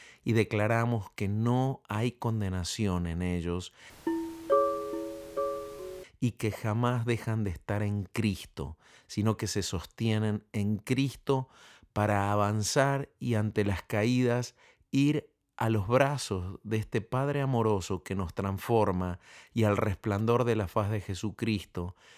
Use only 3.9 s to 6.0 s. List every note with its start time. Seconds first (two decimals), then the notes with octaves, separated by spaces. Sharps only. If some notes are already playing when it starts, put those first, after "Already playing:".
4.07 E4
4.50 G#4 C#5
4.93 E4
5.37 G#4 C#5
5.79 F#4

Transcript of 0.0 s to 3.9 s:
y declaramos que no hay condenación en ellos